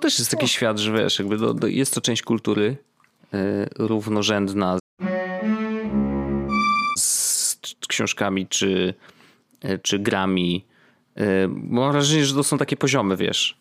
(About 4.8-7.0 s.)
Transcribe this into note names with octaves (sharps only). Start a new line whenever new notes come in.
F#3
A3
C#2
D6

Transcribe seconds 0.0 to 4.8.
też jest taki o. świat, że wiesz, jakby do, do, jest to część kultury yy, równorzędna